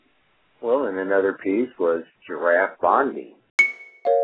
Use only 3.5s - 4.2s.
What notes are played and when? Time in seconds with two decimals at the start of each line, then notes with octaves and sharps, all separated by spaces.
3.59 C#7
4.05 A#4 C#5 F5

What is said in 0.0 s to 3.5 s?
Well, and another piece was giraffe bonding.